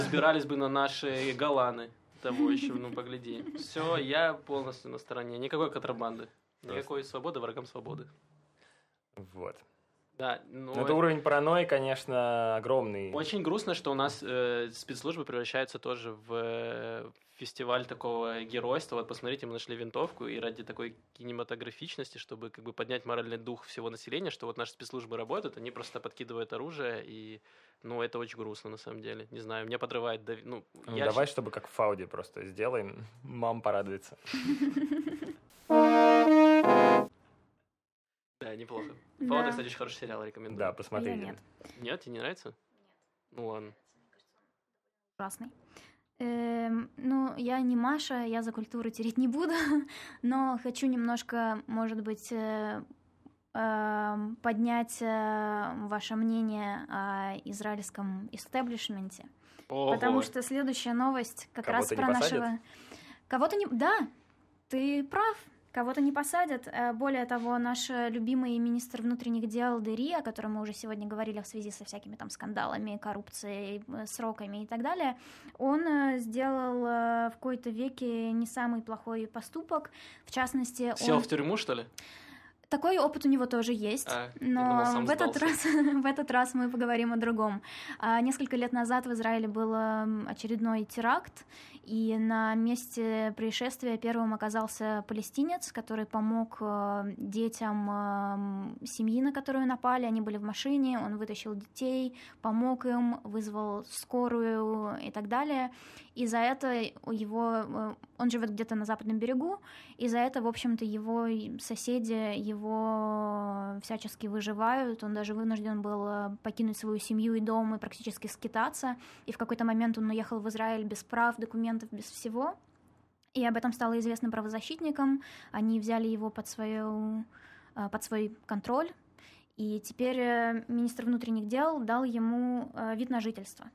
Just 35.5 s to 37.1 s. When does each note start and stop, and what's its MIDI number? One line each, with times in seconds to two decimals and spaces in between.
35.70 36.24 58
35.70 36.24 63
36.25 36.58 63
36.63 36.98 48
36.63 36.98 51
36.63 36.98 56
36.63 36.98 59
36.63 36.98 65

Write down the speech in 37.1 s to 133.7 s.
Да, неплохо. Да. кстати, очень хороший сериал, рекомендую. Да, посмотри. нет. Нет, тебе не нравится? Нет. Ну ладно. Ужасный. Эм, ну, я не Маша, я за культуру тереть не буду, но хочу немножко, может быть, э, э, поднять э, ваше мнение о израильском истеблишменте. Ого. Потому что следующая новость как Кого-то раз про нашего... Кого-то не... Да, ты прав. Кого-то не посадят. Э, более того, наш любимый министр внутренних дел Дери, о котором мы уже сегодня говорили в связи со всякими там скандалами, коррупцией, э, сроками и так далее, он э, сделал в какой-то веке не самый плохой поступок. В частности, Сел он... в тюрьму, что ли? Такой опыт у него тоже есть, а, но думал, в, этот раз, в этот раз мы поговорим о другом. А, несколько лет назад в Израиле был очередной теракт, и на месте происшествия первым оказался палестинец, который помог э, детям семьи, на которую напали. Они были в машине, он вытащил детей, помог им, вызвал скорую и так далее. И за это его... Э, он живет где-то на западном берегу, и за это, в общем-то, его соседи, его его всячески выживают. Он даже вынужден был э, покинуть свою семью и дом и практически скитаться. И в какой-то момент он уехал в Израиль без прав, документов, без всего. И об этом стало известно правозащитникам. Они взяли его под, свою, э, под свой контроль. И теперь э, министр внутренних дел дал ему вид на жительство